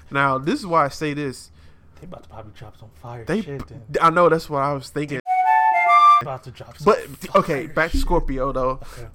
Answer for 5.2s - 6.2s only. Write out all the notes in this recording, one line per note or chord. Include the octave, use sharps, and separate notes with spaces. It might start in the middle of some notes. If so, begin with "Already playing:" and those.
F#5
A5
F5
D6